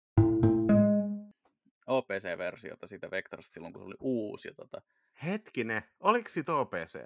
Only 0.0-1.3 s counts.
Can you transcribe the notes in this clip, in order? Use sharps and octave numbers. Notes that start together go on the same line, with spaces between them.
A2
A2
G#3